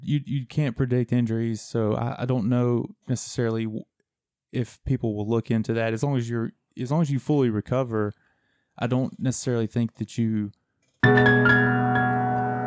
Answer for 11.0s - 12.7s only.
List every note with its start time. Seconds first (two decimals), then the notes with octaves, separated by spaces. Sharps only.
11.03 B2 G#3 A6
11.17 A6
11.26 G#6
11.45 F6
11.49 G#6
11.95 G#6